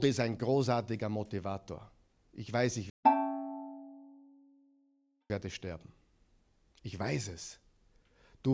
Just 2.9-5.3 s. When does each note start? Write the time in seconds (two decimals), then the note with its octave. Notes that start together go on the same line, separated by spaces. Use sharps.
3.05 C#4 E5 G5 A5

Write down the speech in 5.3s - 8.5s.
werde sterben. Ich weiß es. Du